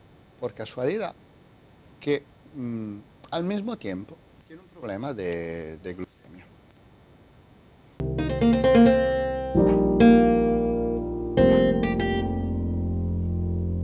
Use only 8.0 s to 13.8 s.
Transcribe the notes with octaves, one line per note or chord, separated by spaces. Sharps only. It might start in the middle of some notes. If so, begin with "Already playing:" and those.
Already playing: C2 C3 D#3
D#4
C4
A#3
C4
C4
A#3
C4
A#1 A#2 G3 D#4
A#3
F1 F2 C3 G3 A#3 C4
G4
G4